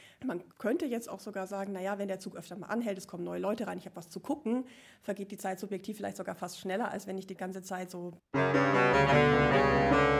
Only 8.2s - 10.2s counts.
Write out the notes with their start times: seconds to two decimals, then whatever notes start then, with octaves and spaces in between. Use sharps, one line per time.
8.34 F#2 C#3
8.53 G2 C#4
8.73 B2 G3
8.92 D2 C#3
9.06 C#3
9.12 B2 D3
9.31 C#2
9.50 C#3 G3
9.70 C#2
9.90 D3 C#4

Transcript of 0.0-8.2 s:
man könnte jetzt auch sogar sagen, naja, wenn der Zug öfter mal anhält, es kommen neue Leute rein, ich habe was zu gucken, vergeht die Zeit subjektiv vielleicht sogar fast schneller, als wenn ich die ganze Zeit so